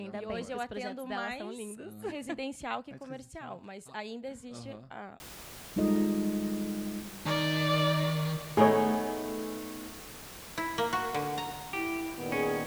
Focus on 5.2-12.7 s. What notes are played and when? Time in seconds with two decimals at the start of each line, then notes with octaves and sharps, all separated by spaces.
5.76 G3 G#3 D#4 F4 A4 D#5
7.26 D#3 D5
8.57 A3 B3 D#4 G#4 C#5
10.58 E4
10.78 A#3
10.93 F#4
11.14 D3
11.38 A#5
11.73 E4 G4
12.15 A#2 D#3 B3
12.32 C#4 G#4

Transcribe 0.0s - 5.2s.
ainda bem, hoje eu atendo mais residencial que comercial. Mas ainda existe Aham. a-